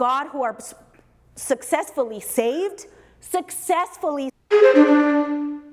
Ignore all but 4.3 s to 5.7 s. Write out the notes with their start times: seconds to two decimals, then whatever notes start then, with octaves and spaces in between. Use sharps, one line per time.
4.51 G#4
4.63 C5
4.75 D4
4.87 D4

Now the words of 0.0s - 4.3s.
God who are successfully saved, successfully